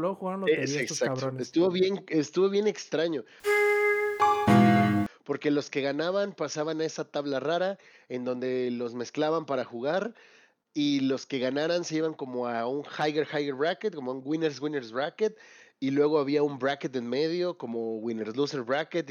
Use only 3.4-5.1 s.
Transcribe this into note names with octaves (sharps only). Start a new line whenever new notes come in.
G#4
G#4 D6
G#2 B2 E3 F5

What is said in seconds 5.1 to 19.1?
Porque los que ganaban pasaban a esa tabla rara en donde los mezclaban para jugar. Y los que ganaran se iban como a un higher, higher bracket, como un winners, winners bracket. Y luego había un bracket en medio, como winners, losers bracket.